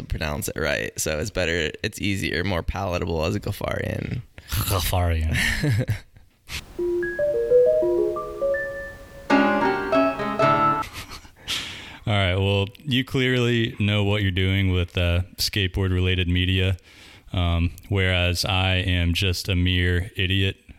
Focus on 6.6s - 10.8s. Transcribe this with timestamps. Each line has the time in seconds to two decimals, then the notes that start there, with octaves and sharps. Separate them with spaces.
6.79 F4
7.03 G#6
7.19 D5
7.34 A#4
7.50 B4
7.66 D#5
7.82 F4
7.98 G#4
8.16 D6
8.41 C#5
8.54 A6
9.30 G3 G#3 C#4 D4 F4
9.61 A#3 F#4 G4
9.92 C#4 E5
10.19 G#3 A3
10.39 A2 D3 A4 E5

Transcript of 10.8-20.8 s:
All right. Well, you clearly know what you're doing with uh, skateboard related media, um, whereas I am just a mere idiot